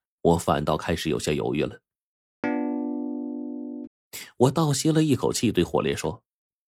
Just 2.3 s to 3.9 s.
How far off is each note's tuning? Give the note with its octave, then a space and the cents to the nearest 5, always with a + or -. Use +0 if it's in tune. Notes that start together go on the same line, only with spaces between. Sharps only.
B3 +0 D4 -5 F4 +0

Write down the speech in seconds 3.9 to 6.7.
我倒吸了一口气，对火烈说